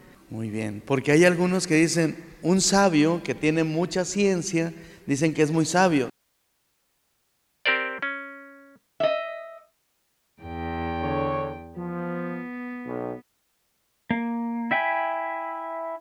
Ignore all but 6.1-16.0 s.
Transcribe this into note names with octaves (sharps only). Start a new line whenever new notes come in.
C4 G4 A#4 C5 D5
C#4
D#5 E5
E2 G5
D3 C#5
F3 B3
B1
A#3
E4 E5 G5 G#5 B5